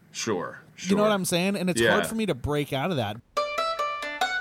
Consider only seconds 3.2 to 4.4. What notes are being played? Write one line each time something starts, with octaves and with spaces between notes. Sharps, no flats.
D5
E5
D5
D4
F#5